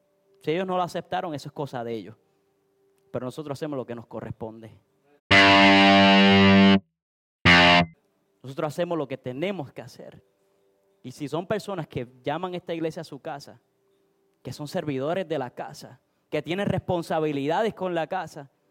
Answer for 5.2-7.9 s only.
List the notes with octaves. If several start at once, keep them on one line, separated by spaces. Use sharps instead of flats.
G2
F2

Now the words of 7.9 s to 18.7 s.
Nosotros hacemos lo que tenemos que hacer. Y si son personas que llaman a esta iglesia a su casa, que son servidores de la casa, que tienen responsabilidades con la casa,